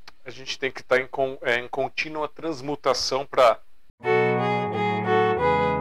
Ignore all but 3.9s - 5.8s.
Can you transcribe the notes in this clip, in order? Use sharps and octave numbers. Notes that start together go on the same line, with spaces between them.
B2 F#3 F#4 A4
G#4
A2 F#3 G#4
F#4 A4
E2 C#3 G#3 G#4 B4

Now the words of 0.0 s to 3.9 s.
A gente tem que estar em, é, em contínua transmutação para